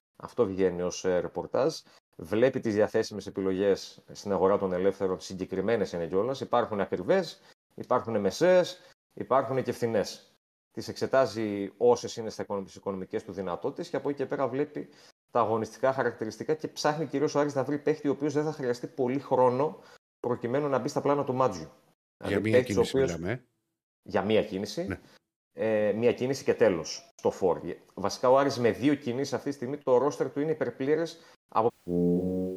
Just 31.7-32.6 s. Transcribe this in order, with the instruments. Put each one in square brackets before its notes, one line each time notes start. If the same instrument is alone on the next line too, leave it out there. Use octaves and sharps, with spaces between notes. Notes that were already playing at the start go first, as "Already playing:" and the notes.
[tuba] F2
F#2